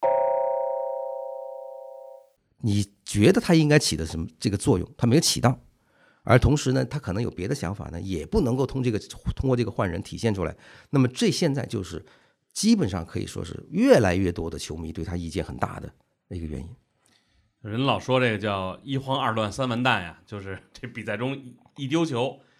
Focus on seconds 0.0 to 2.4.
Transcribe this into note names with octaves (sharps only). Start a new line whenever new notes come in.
C5 C#5 E5 G5 A#5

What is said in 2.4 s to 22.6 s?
你觉得他应该起的什么这个作用，他没有起到。而同时呢，他可能有别的想法呢，也不能够通这个通过这个换人体现出来。那么这现在就是基本上可以说是越来越多的球迷对他意见很大的一个原因。人老说这个叫一慌二乱三完蛋呀，就是这比赛中一一丢球，